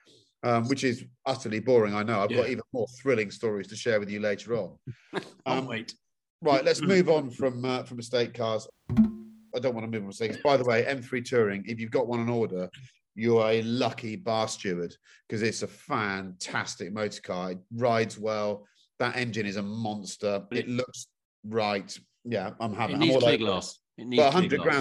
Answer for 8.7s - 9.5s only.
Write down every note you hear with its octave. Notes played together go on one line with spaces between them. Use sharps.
B2
A3
F4